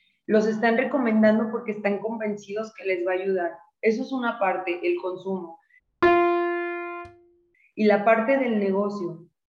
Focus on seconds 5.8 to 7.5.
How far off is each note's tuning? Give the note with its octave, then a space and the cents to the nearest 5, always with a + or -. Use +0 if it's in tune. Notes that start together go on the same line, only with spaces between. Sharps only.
F4 -10